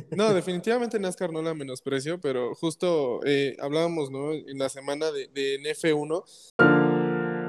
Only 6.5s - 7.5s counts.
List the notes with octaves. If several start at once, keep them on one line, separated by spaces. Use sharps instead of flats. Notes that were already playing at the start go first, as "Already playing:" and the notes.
D3 F3 A#3 F6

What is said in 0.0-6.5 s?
sí. No, definitivamente NASCAR no la menosprecio, pero justo eh, hablábamos, ¿no? En la semana de, de en F1,